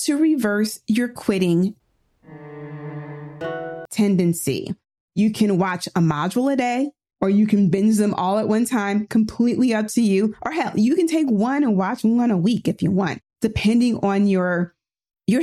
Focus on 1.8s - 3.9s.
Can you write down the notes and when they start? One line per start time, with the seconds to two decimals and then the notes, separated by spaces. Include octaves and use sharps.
2.25 D3 D#3
3.41 E3 F#4